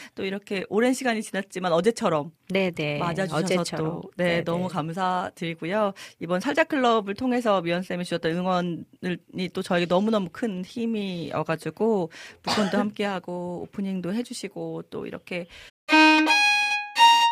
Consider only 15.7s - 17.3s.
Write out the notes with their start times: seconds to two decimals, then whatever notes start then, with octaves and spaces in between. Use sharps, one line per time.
15.89 D#4
16.28 G#5
16.97 A#5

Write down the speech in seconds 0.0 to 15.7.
또 이렇게 오랜 시간이 지났지만 어제처럼 네네. 맞아 주셔서 어제처럼. 또 네, 네네. 너무 감사드리고요. 이번 살짝 클럽을 통해서 미연 쌤이 주셨던 응원이 또 저에게 너무너무 큰 힘이어 가지고 북콘도 함께 하고 오프닝도 해 주시고 또 이렇게